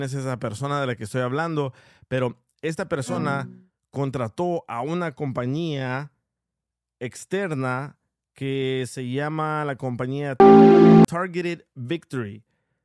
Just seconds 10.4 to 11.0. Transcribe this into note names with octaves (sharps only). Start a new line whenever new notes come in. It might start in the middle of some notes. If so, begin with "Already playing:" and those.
Already playing: E3 A3 C#4 F4 G4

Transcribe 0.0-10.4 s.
es esa persona de la que estoy hablando, pero esta persona mm. contrató a una compañía externa que se llama la compañía